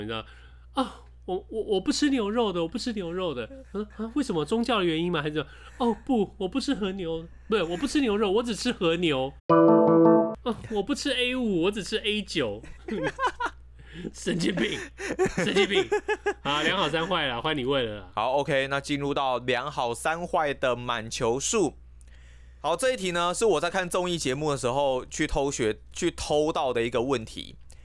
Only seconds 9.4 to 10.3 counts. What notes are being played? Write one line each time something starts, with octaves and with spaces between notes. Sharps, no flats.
E3 B4 D5
A3
E3
A3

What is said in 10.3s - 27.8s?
哦，我不吃 A 五，我只吃 A 九。神经病，神经病。好，两好三坏了，换你问了。好，OK，那进入到两好三坏的满球数。好，这一题呢是我在看综艺节目的时候去偷学去偷到的一个问题，